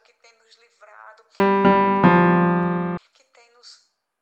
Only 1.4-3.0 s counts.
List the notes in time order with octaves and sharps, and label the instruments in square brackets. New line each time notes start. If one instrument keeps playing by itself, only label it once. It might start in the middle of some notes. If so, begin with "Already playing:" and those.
Already playing: [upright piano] G3
G3
F3